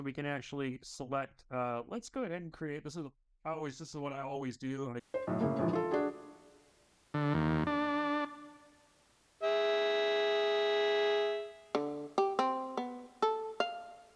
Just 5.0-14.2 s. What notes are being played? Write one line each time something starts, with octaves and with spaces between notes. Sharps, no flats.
C5
B1 A2
A2 C#3 A#3
A#1 D#2 G#2 E3 F3
F4 A4
D4 F#4 G#4
D3
D#2
D4
G#4 E5
D3
G4
C4
B3
A4
F5